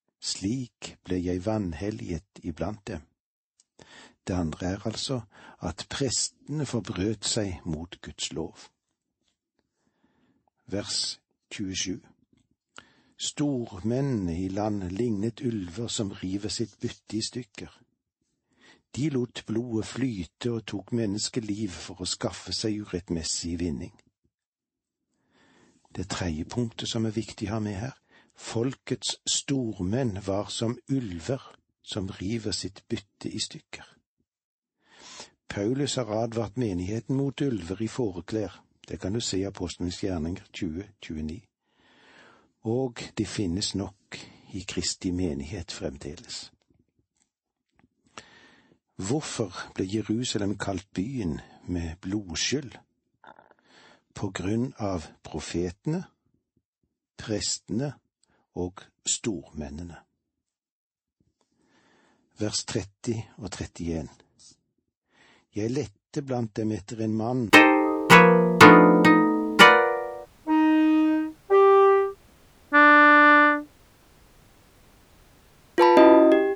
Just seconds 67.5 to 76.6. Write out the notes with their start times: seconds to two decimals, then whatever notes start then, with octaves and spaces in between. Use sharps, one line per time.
67.53 D#4 G4 A4 C5 D#5
68.10 F3 A#3 B4 C#5 E5
68.61 F3 A3 B3 D4 D#4 F4
69.05 D#4
69.59 F4 A#4 B4 D5 F#5
70.48 D#4
71.51 G4
72.74 D4
75.78 F4 B4 A5 B5
75.97 C#4 E4 F#4 D#5
76.32 G4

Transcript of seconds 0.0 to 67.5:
slik ble jeg vanhelliget iblant dem. Det andre er altså at prestene forbrøt seg mot Guds lov. Vers 27 Stormennene i land lignet ulver som river sitt bytte i stykker. De lot blodet flyte og tok menneskeliv for å skaffe seg urettmessig vinning. Det tredje punktet som er viktig å ha med her, folkets stormenn var som ulver som river sitt bytte i stykker. Paulus har advart menigheten mot ulver i fåreklær, det kan du se i Apostlenes gjerninger 2029 og de finnes nok i Kristi menighet fremdeles. Hvorfor ble Jerusalem kalt byen med blodskyld? På grunn av profetene, prestene og stormennene. Vers 30 og 31 Jeg lette blant dem etter en mann